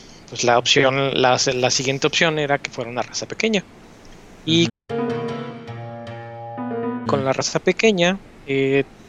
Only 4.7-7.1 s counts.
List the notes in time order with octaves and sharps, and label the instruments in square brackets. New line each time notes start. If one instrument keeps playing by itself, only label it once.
[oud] C#3 [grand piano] A#3
[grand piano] B3
[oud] B2 D#3 [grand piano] A#3
[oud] C#3 E3
A#2
A#2
[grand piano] B3
A#3
B3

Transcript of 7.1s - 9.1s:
con la raza pequeña eh,